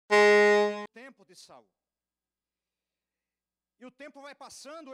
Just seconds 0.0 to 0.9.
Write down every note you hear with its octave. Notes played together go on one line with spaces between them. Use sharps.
G#3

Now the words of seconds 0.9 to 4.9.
tempo de Saul. E o tempo vai passando,